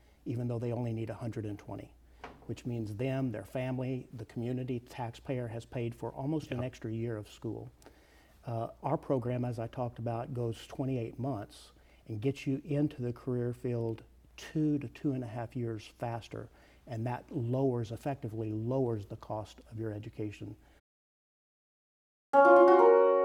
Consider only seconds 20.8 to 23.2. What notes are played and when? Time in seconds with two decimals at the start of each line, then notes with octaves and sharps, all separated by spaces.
22.33 C#4
22.45 F4
22.56 F4
22.68 F#4
22.79 A#4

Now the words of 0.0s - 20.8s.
even though they only need 120, which means them, their family, the community, taxpayer has paid for almost yeah. an extra year of school. Uh, our program, as I talked about, goes 28 months and gets you into the career field two to two and a half years faster, and that lowers, effectively lowers the cost of your education